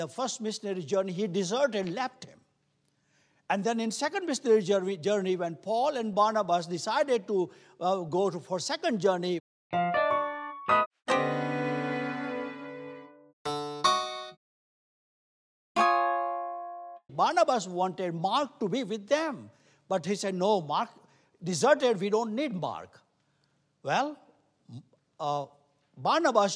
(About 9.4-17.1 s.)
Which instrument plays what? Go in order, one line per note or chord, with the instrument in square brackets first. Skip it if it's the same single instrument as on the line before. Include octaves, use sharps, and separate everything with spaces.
[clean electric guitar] F3 [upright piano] F5
[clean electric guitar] D4 D5 [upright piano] D#5
[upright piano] C#6
[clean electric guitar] A3 B3 B4 [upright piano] D#5 D#6
[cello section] D3 B4 [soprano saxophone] B3 [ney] C#4 [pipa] G4 C5 D#5
[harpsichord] D3
[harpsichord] F#4 D#5 D6 [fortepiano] C#6
[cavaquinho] F4 C#5 G#5 D#6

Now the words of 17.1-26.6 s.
Barnabas wanted Mark to be with them. But he said, no, Mark deserted, we don't need Mark. Well, uh, Barnabas